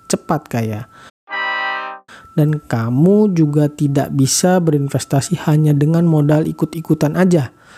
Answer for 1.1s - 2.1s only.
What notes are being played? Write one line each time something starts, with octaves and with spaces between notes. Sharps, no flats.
G3 C4 D#4 G4 B5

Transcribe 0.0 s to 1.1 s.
cepat kaya.